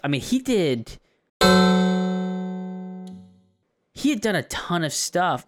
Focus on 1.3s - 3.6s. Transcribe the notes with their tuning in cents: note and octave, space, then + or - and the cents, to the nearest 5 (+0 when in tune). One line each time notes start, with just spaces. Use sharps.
F#3 +0 A4 +0 C5 -25